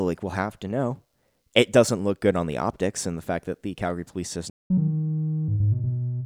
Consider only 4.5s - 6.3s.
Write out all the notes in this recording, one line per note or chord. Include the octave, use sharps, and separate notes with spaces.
F#3
D#3
G#2
G#2
B2
B2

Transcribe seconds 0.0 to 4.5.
Like, we'll have to know. It doesn't look good on the optics, and the fact that the Calgary Police has